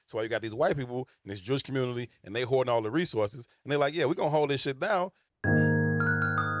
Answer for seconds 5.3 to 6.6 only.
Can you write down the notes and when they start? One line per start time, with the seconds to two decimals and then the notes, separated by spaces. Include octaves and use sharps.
5.44 G#2 D#3 A#3 D#4 G#6
6.00 F6
6.07 F#6
6.22 F6
6.38 D#6